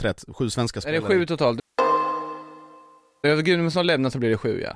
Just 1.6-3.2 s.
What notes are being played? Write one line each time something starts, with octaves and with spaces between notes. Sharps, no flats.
D#3 C5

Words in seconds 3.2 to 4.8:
Över Gudmundsson lämnar så blir det sju ja.